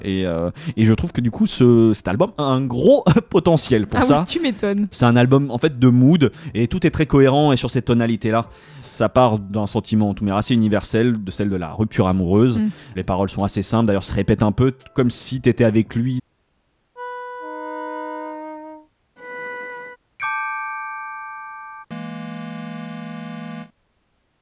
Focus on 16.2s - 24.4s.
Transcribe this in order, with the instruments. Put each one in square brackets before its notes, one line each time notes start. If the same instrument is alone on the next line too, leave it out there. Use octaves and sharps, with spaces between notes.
[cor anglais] B4
[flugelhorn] D#4
[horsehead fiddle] B4
[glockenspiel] A5 D6 G6 C#7 D7
[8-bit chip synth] E3 G#3 A#3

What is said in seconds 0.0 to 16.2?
Et, euh, et je trouve que du coup, ce, cet album a un gros potentiel pour Ah ça. oui, tu m'étonnes. C'est un album en fait de mood et tout est très cohérent et sur ces tonalités là. Ça part d'un sentiment tout mais assez universel de celle de la rupture amoureuse. Mm. Les paroles sont assez simples d'ailleurs se répètent un peu comme si t'étais avec lui